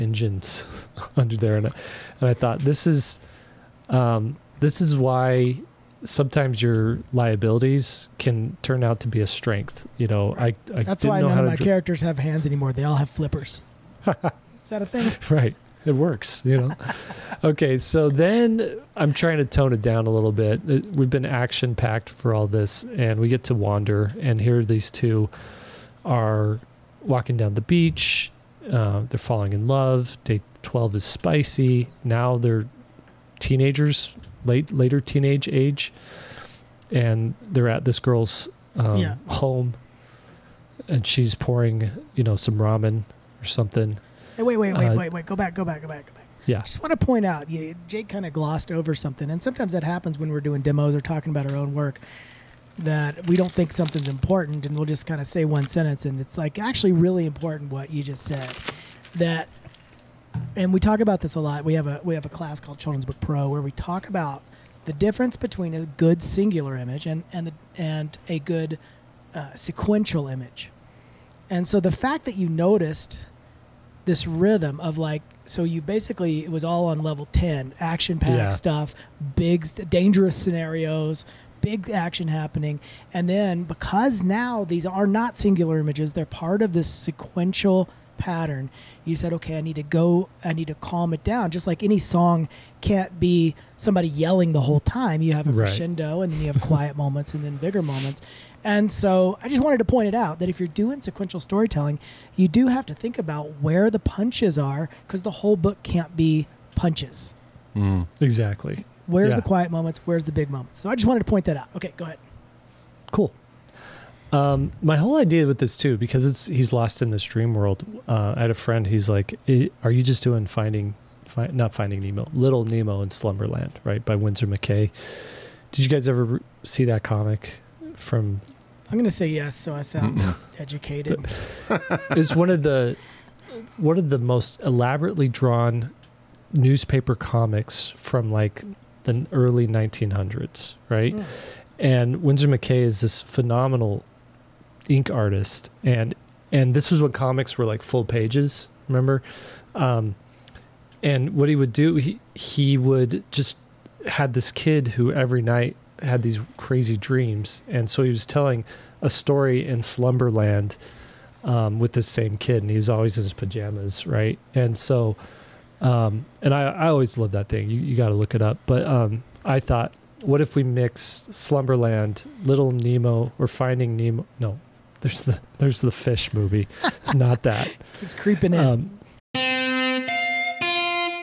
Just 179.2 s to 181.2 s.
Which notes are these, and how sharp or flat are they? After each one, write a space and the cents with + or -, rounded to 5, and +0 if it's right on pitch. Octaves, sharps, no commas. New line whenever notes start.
C4 -25
F5 +10
F4 -10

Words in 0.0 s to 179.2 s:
engines under there, and I, and I thought this is um, this is why sometimes your liabilities can turn out to be a strength. You know, I, I That's didn't why know none of my dr- characters have hands anymore. They all have flippers. Is that a thing? Right. It works, you know. okay, so then I'm trying to tone it down a little bit. We've been action packed for all this, and we get to wander, and here these two are walking down the beach. Uh, they're falling in love. Day 12 is spicy. Now they're teenagers, late later teenage age, and they're at this girl's um, Yeah. home, and she's pouring, you know, some ramen or something. Hey, wait, wait, wait, Uh, wait, wait. Go back, go back, go back, go back. Yeah. I just want to point out, you, Jake kind of glossed over something, and sometimes that happens when we're doing demos or talking about our own work. That we don't think something's important, and we'll just kind of say one sentence, and it's like actually really important what you just said. That, and we talk about this a lot. We have a we have a class called Children's Book Pro where we talk about the difference between a good singular image and and the, and a good uh, sequential image. And so the fact that you noticed this rhythm of like so you basically it was all on level 10 action packed Yeah. stuff big dangerous scenarios big action happening and then because now these are not singular images they're part of this sequential pattern you said okay i need to go i need to calm it down just like any song can't be somebody yelling the whole time you have a Right. crescendo and then you have quiet moments and then bigger moments and so I just wanted to point it out that if you're doing sequential storytelling, you do have to think about where the punches are because the whole book can't be punches. Mm. Exactly. Where's Yeah. the quiet moments? Where's the big moments? So I just wanted to point that out. Okay, go ahead. Cool. Um, my whole idea with this too, because it's he's lost in this dream world. Uh, I had a friend. He's like, "Are you just doing Finding, fi- not Finding Nemo, Little Nemo in Slumberland, right?" By Winsor McCay. Did you guys ever re- see that comic? From I'm going to say yes, so I sound educated. it's one of the one of the most elaborately drawn newspaper comics from like the early 1900s, right? Mm. and Winsor McCay is this phenomenal ink artist, and and this was when comics were like full pages. Remember, um, and what he would do, he he would just had this kid who every night had these crazy dreams, and so he was telling a story in Slumberland um, with this same kid, and he was always in his pajamas, right? And so, um, and I, I always love that thing. You, you got to look it up. But um, I thought, what if we mix Slumberland, Little Nemo, or Finding Nemo? No, there's the there's the fish movie. It's not that. Keeps creeping in. Um,